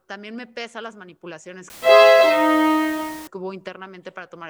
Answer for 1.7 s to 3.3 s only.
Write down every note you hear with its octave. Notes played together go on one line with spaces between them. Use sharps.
G#4 C5 E5
D#4